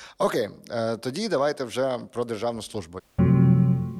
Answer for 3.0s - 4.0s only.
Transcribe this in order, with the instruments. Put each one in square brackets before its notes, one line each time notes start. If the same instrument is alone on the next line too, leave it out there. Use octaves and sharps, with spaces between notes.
[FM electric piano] F#2 C3 F3 F#3 A3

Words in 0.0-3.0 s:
Окей, е, тоді давайте вже про державну службу.